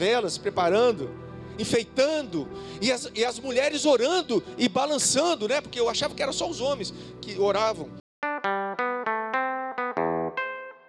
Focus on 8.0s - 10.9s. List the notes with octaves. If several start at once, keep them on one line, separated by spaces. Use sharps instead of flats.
D4
G3
B3
A3
C4
B3
E2
C5